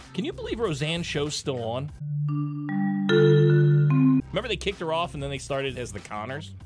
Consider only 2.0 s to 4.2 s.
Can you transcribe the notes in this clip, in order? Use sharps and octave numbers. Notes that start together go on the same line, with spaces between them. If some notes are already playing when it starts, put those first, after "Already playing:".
Already playing: D3
D4
G3
D3 F4 A4
D3
C4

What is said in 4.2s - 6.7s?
Remember they kicked her off and then they started as The Connors?